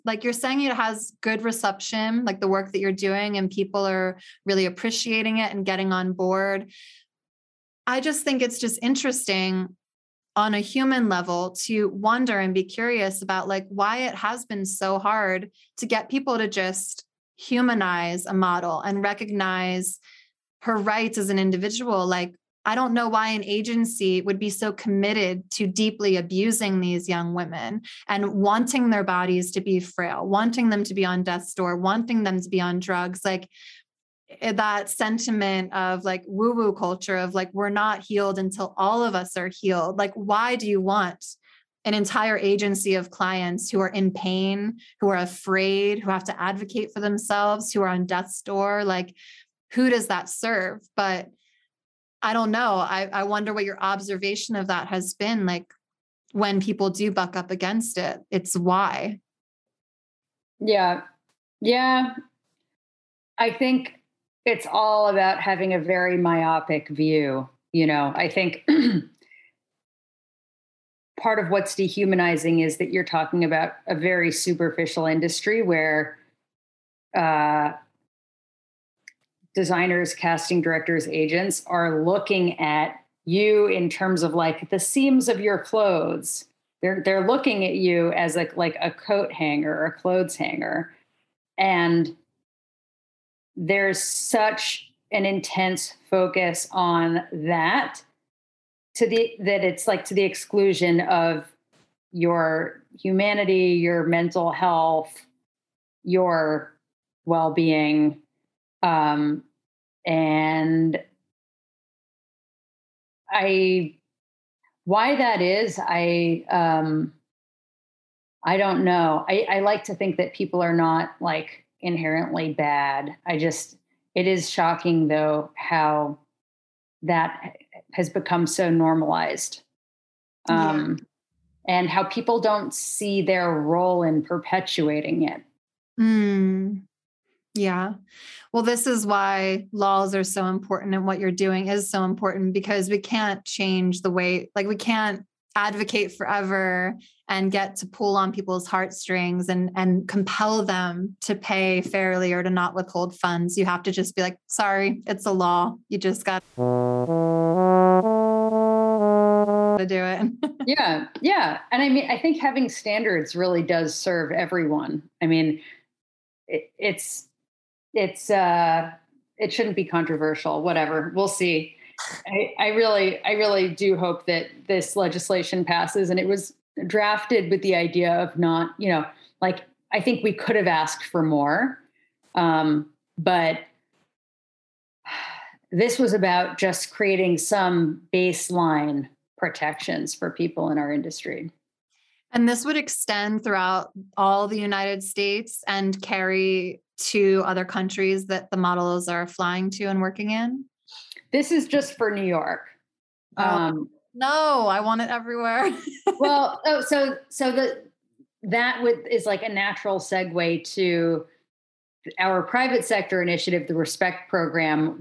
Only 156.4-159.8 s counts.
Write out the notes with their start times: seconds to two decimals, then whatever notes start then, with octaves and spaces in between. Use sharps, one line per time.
156.59 B2
157.08 E3
157.55 F#3
158.03 A3
158.51 A3
158.99 G#3
159.47 G#3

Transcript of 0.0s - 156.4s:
like you're saying it has good reception, like the work that you're doing, and people are really appreciating it and getting on board? I just think it's just interesting on a human level to wonder and be curious about like why it has been so hard to get people to just humanize a model and recognize her rights as an individual like I don't know why an agency would be so committed to deeply abusing these young women and wanting their bodies to be frail, wanting them to be on death's door, wanting them to be on drugs. Like, Eh, that sentiment of like woo woo culture of like we're not healed until all of us are healed. Like why do you want an entire agency of clients who are in pain who are afraid who have to advocate for themselves who are on death's door? Like who does that serve? But i don't know. I, I wonder what your observation of that has been like when people do buck up against it. It's why. Yeah. Yeah. I think it's all about having a very myopic view. You know, I think part of what's dehumanizing is that you're talking about a very superficial industry where uh, designers, casting directors, agents are looking at you in terms of like the seams of your clothes. They're they're looking at you as like like a coat hanger or a clothes hanger, and there's such an intense focus on that to the that it's like to the exclusion of your humanity your mental health your well-being um and i why that is i um i don't know. I i like to think that people are not like inherently bad. I just, it is shocking though how that has become so normalized. Um, yeah. And how people don't see their role in perpetuating it. Mm. Yeah. Well, this is why laws are so important and what you're doing is so important because we can't change the way, like, we can't advocate forever and get to pull on people's heartstrings and and compel them to pay fairly or to not withhold funds. You have to just be like sorry it's a law. You just got